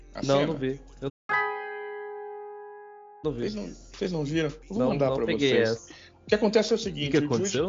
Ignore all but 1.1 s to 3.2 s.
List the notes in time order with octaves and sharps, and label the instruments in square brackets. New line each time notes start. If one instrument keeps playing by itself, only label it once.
[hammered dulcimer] G#4 G5 B5